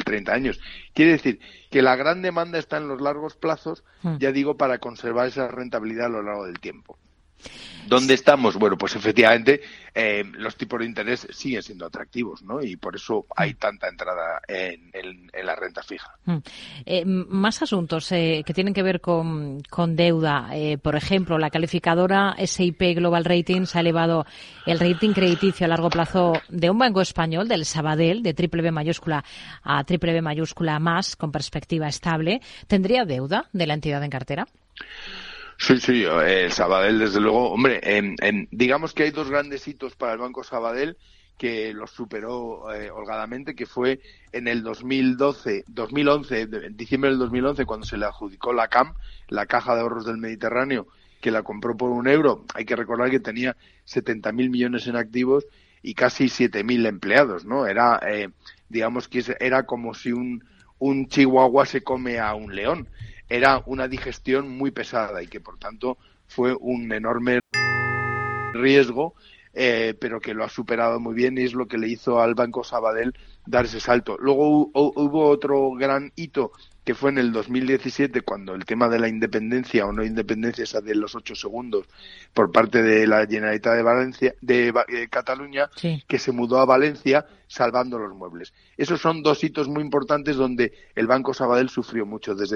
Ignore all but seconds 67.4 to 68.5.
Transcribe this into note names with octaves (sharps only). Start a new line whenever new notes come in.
G2 B2 G#4 A6 C7 E7